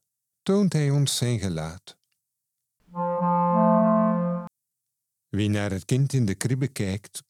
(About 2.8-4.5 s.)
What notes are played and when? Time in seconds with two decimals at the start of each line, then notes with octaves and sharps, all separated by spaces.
2.90 F3
3.20 F3
3.51 A3
3.80 F3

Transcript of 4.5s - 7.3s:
Wie naar het kind in de kribbe kijkt,